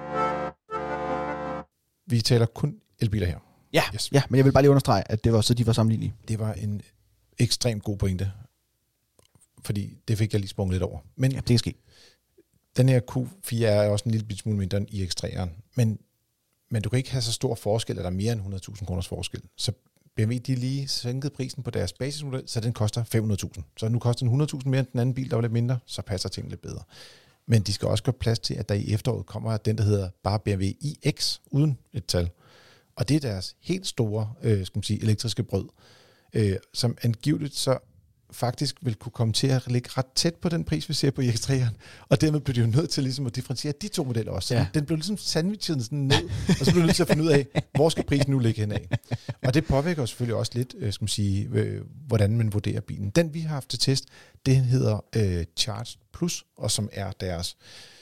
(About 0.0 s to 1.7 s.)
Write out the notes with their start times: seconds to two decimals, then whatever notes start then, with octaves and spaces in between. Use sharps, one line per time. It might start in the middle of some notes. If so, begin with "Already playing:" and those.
Already playing: D2 D3 F3
0.14 A4
0.71 D2 D3 F3 A4
0.89 D4
1.08 C4
1.27 D4
1.46 C4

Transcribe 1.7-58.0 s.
Vi taler kun elbiler her. Ja, Yes. ja, men jeg vil bare lige understrege, at det var så de var sammenlignelige. Det var en ekstremt god pointe, fordi det fik jeg lige sprunget lidt over. Men Ja, det kan ske. den her Q4 er også en lille smule mindre end iX3'eren, men, men du kan ikke have så stor forskel, at der er mere end 100.000 kroners forskel. Så BMW de lige sænket prisen på deres basismodel, så den koster 500.000. Så nu koster den 100.000 mere end den anden bil, der var lidt mindre, så passer tingene lidt bedre. Men de skal også gøre plads til, at der i efteråret kommer den, der hedder bare BMW iX, uden et tal. Og det er deres helt store, øh, skal man sige, elektriske brød, øh, som angiveligt så faktisk vil kunne komme til at ligge ret tæt på den pris, vi ser på iX3'eren. Og dermed blev de jo nødt til ligesom at differentiere de to modeller også. Så Ja. Den blev ligesom sandwichet sådan ned, og så blev de nødt til at finde ud af, hvor skal prisen nu ligge henad. Og det påvirker selvfølgelig også lidt, øh, skal man sige, øh, hvordan man vurderer bilen. Den vi har haft til test, det hedder øh, Charge Plus, og som er deres,